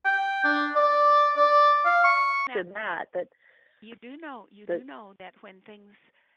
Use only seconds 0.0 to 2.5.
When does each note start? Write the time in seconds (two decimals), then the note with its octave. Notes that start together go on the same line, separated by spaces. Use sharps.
0.05 G5
0.44 D4
0.76 D5
1.36 D5
1.85 F5
2.04 C#6